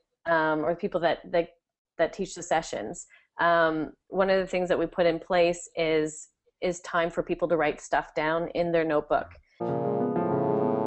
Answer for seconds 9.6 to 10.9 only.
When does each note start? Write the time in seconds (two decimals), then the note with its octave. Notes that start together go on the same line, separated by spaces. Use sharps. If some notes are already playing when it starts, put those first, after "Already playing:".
Already playing: A#2 F3
9.68 C#3
9.85 G#3
10.00 B3
10.16 A2 F3
10.31 C#3
10.47 G#3
10.63 B3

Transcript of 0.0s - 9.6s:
um, or people that that that teach the sessions, um, one of the things that we put in place is is time for people to write stuff down in their notebook.